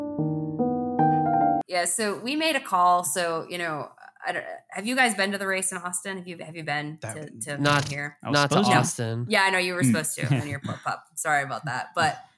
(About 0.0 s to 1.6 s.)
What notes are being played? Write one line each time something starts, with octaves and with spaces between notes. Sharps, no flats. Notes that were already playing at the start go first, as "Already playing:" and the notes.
Already playing: D4
D#3
B3
D#3 G5
F5
G5
D4 F5